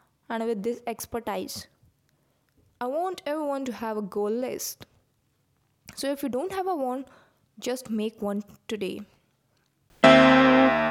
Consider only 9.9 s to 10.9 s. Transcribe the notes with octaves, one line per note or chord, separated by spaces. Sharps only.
D#2 C4 E5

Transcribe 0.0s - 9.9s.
and with this expertise. I want everyone to have a goal list. So if you don't have a one, just make one today.